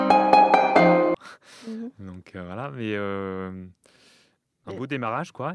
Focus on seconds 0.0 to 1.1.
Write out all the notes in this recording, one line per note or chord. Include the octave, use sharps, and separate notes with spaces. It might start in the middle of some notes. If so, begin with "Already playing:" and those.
Already playing: G3 C4 D#4
G#5
G#5
G5
F3 C4 D#4 F5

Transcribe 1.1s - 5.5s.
hein. Mhm. Donc euh, voilà, mais euh, un beau démarrage, quoi.